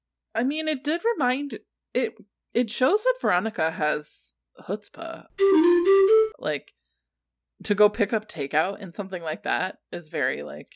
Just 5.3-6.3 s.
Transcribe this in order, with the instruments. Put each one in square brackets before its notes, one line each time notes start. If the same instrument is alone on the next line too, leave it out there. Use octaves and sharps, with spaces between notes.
[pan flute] G4
D#4
F4
G4
A4